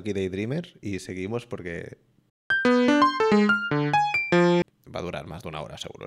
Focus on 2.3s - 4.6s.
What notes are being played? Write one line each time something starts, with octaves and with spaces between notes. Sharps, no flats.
G6
B3
D4
C6
A4
G#3
F6
D3
G#5
D7
F3